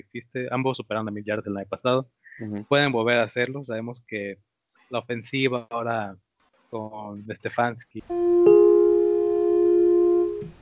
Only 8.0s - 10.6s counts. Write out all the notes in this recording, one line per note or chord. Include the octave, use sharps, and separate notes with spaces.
F4
G#4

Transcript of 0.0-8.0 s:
existe. Ambos superando a millardos del año pasado. Pueden volver a hacerlo. Sabemos que la ofensiva ahora con Stefanski